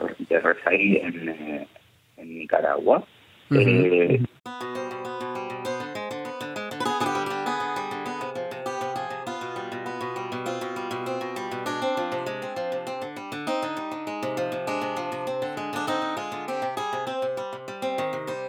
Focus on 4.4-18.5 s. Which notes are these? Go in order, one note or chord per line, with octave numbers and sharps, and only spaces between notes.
B3
B2
G3 C5
B2
B3
B2
G3
B2
B3 C5
D3
G#3
D3
B3
D3
G#3
D3
B4
B3 G#4
D3 G#4
G4
G3
D3 G4
B3 G#4
D3
G3
D3
B3
C3
F3
C3
B3 G4
C3
F3 G#4
C3
B3 F4
B2
G3
B2
B3
B2
G3
B2
C4 F4
B2
G3
B2
C4
B2
G3
B2
G#3 D4
C4
F3
C3
G#3
C4
F3
C3
C4
D3
G3
D3
C4 D#4
D3
G3
D3
G#3
C3
F3
C3
G#3 D4
C3
F3
C3
C4
D3
G#3
D3 D4
C4 D#4
D3
G#3 F4
D3
C4 G4
C3
G3 G#4
C3
C4 C5
C3
G3
C3
G3
C4
D#3
C3
G3 C5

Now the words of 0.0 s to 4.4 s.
de, Rezaí en, en Nicaragua. Eh,